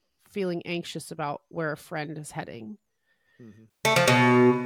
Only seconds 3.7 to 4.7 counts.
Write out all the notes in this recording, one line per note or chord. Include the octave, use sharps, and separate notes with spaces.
A3
F3
B2